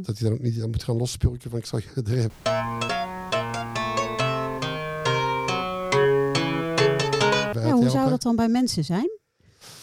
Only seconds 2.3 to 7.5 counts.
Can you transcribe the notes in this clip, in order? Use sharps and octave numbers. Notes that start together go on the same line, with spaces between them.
A#2 E5
E5
F#3 F5
A#2 E5
F5
A3
C#5
C3 E5
D#3
C3 A#4
F#3
C#3
E3
C#3 A4
A4
A4
G#3 A#4
B4